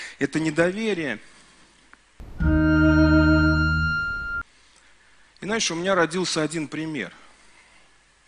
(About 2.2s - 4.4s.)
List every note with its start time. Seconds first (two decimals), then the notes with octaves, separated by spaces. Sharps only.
2.40 D#2 D#4 F6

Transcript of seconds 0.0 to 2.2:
это недоверие.